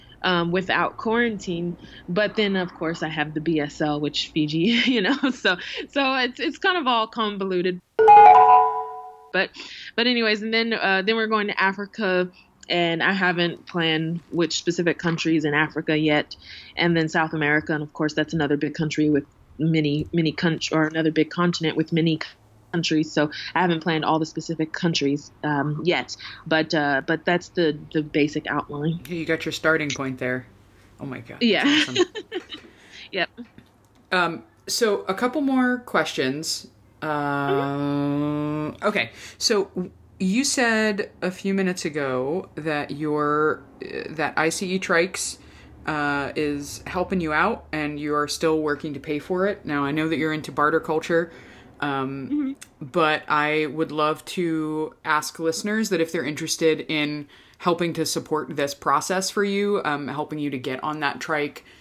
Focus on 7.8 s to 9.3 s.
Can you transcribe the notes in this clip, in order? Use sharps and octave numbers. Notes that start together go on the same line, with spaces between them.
A4
G#5
A4
F#5
B5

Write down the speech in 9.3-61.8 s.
But but anyways, and then uh, then we're going to Africa. And I haven't planned which specific countries in Africa yet, and then South America, and of course that's another big country with many many country or another big continent with many countries. So I haven't planned all the specific countries um, yet, but uh, but that's the the basic outline. You got your starting point there. Oh my god. Yeah. Awesome. yep. Um, so a couple more questions. mm-hmm. Okay, so you said a few minutes ago that your uh, that ICE Trikes uh, is helping you out, and you are still working to pay for it. Now I know that you're into barter culture. Um, mm-hmm. But I would love to ask listeners that if they're interested in helping to support this process for you, um, helping you to get on that trike,